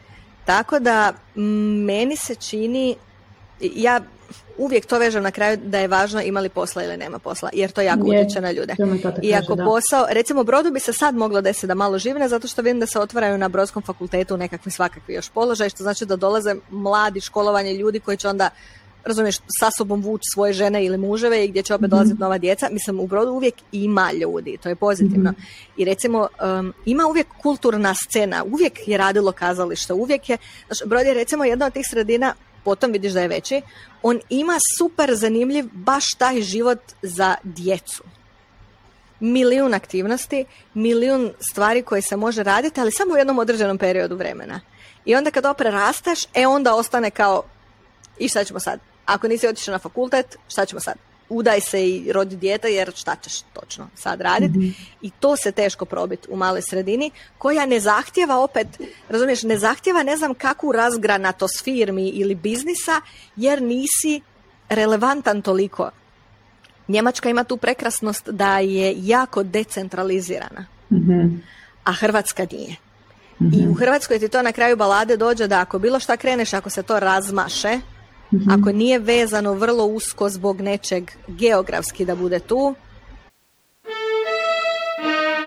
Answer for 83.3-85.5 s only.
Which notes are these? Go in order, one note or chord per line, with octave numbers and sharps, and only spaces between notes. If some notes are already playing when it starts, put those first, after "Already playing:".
A4
E5
D#4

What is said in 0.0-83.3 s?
Tako da meni se čini, ja uvijek to vežem na kraju da je važno ima li posla ili nema posla, jer to jako utječe na ljude. I ako posao, recimo Brodu bi se sad moglo desiti da malo živne, zato što vidim da se otvaraju na Brodskom fakultetu nekakvi svakakvi još položaj, što znači da dolaze mladi školovanje ljudi koji će onda razumiješ, sa sobom vući svoje žene ili muževe i gdje će opet mhm. dolaziti nova djeca. Mislim, u Brodu uvijek ima ljudi, to je pozitivno. Mhm. I recimo, um, ima uvijek kulturna scena, uvijek je radilo kazalište, uvijek je, znaš, Brod je recimo jedna od tih sredina, potom vidiš da je veći, on ima super zanimljiv baš taj život za djecu. Milijun aktivnosti, milijun stvari koje se može raditi, ali samo u jednom određenom periodu vremena. I onda kad opre rasteš, e onda ostane kao i šta ćemo sad? Ako nisi otišao na fakultet, šta ćemo sad? Udaj se i rodi dijete jer šta ćeš točno sad raditi. Mhm. I to se teško probiti u maloj sredini koja ne zahtjeva opet, razumiješ, ne zahtjeva ne znam kakvu razgranatost firmi ili biznisa jer nisi relevantan toliko. Njemačka ima tu prekrasnost da je jako decentralizirana, mhm. a Hrvatska nije. I u mhm. Hrvatskoj ti to na kraju balade dođe da ako bilo šta kreneš, ako se to razmaše, Mhm. Ako nije vezano vrlo usko zbog nečeg geografski da bude tu,